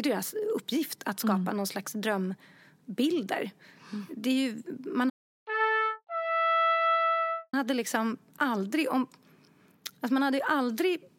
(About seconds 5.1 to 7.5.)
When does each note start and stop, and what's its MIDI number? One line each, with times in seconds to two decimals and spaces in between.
5.49 5.90 69
6.11 7.38 76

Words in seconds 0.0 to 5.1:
är deras uppgift att skapa någon slags drömbilder. Det är ju, man